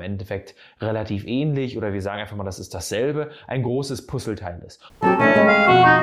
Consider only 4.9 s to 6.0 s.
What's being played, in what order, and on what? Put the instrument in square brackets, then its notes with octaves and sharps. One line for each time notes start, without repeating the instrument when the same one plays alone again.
[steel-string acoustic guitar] F#3 C4 G4 [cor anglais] A4
[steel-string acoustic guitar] E3 A3 D4 [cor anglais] C#4
[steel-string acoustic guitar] G3 G#3 C4
[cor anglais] F5
[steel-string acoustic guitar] F2 B2 [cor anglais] F#4
[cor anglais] D#4